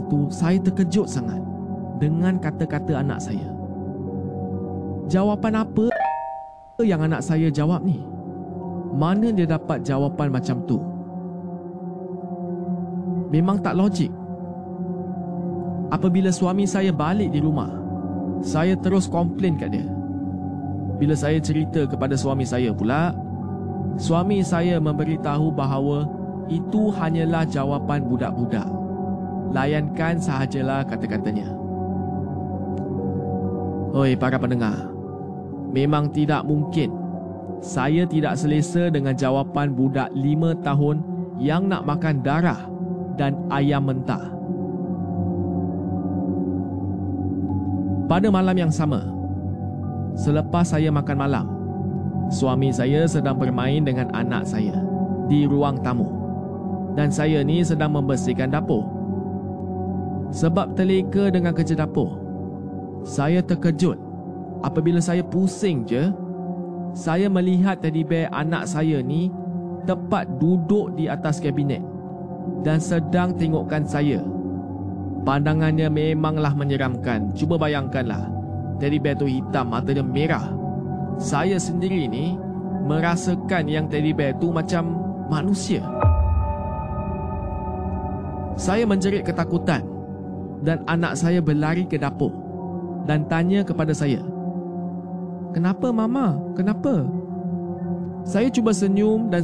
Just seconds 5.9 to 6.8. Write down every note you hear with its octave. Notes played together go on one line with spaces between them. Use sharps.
D#5 E5 G5 A#5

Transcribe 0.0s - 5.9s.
tu saya terkejut sangat dengan kata-kata anak saya. Jawapan apa